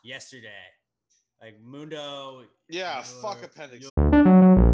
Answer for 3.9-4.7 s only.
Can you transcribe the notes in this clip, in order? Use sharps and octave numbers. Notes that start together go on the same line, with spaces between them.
D2
D4
F#3
F#3
A#1